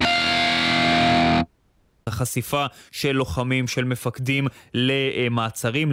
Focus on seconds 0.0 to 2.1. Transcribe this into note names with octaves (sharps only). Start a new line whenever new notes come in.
E2 F5